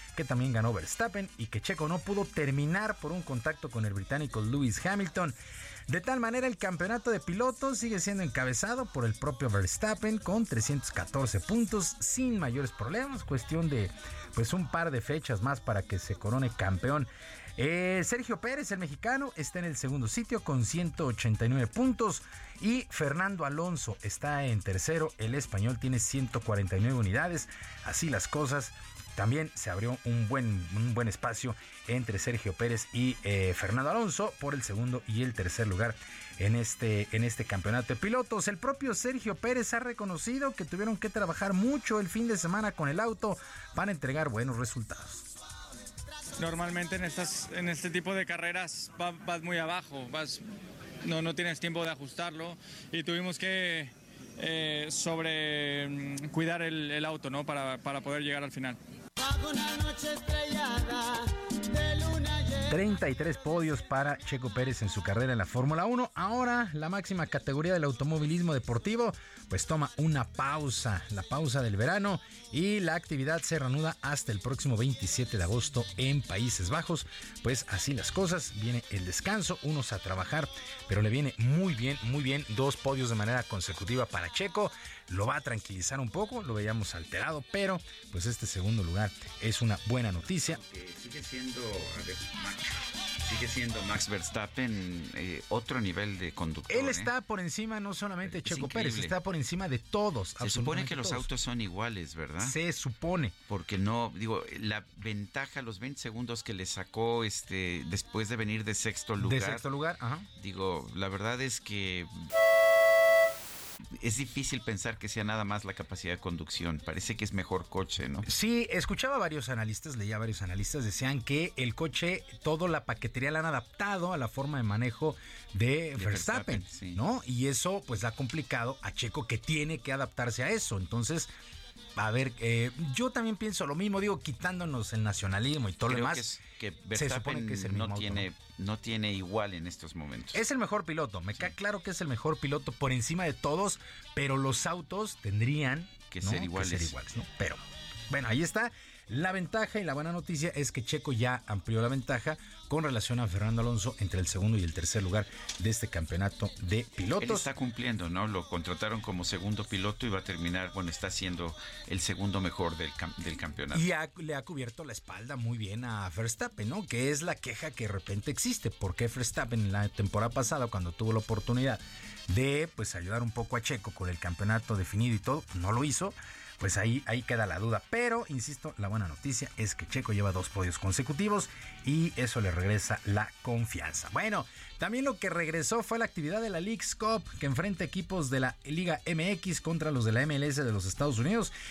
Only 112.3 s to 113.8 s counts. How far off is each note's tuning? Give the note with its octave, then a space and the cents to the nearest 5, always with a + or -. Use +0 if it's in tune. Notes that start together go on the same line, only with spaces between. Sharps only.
C#5 +0 E5 +0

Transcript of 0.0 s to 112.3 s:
que también ganó Verstappen y que Checo no pudo terminar por un contacto con el británico Lewis Hamilton. De tal manera el campeonato de pilotos sigue siendo encabezado por el propio Verstappen con 314 puntos sin mayores problemas, cuestión de pues un par de fechas más para que se corone campeón. Eh, Sergio Pérez, el mexicano, está en el segundo sitio con 189 puntos y Fernando Alonso está en tercero. El español tiene 149 unidades. Así las cosas. También se abrió un buen, un buen espacio entre Sergio Pérez y eh, Fernando Alonso por el segundo y el tercer lugar en este, en este campeonato de pilotos. El propio Sergio Pérez ha reconocido que tuvieron que trabajar mucho el fin de semana con el auto para entregar buenos resultados. Normalmente en, estas, en este tipo de carreras va- vas muy abajo, vas, no, no tienes tiempo de ajustarlo y tuvimos que eh, sobre mm, cuidar el, el auto ¿no? para, para poder llegar al final. Bajo una noche estrellada de luna llena. 33 podios para Checo Pérez en su carrera en la Fórmula 1. Ahora la máxima categoría del automovilismo deportivo pues toma una pausa, la pausa del verano y la actividad se reanuda hasta el próximo 27 de agosto en Países Bajos. Pues así las cosas, viene el descanso, unos a trabajar, pero le viene muy bien, muy bien, dos podios de manera consecutiva para Checo. Lo va a tranquilizar un poco, lo veíamos alterado, pero pues este segundo lugar es una buena noticia. Eh, sigue siendo, a ver, sigue siendo Max Verstappen eh, otro nivel de conductor. Él ¿eh? está por encima no solamente de Checo Pérez, está por encima de todos. Se supone que los autos son iguales, ¿verdad? Se supone. Porque no, digo, la ventaja, los 20 segundos que le sacó este después de venir de sexto lugar. De sexto lugar, ajá. Digo, la verdad es que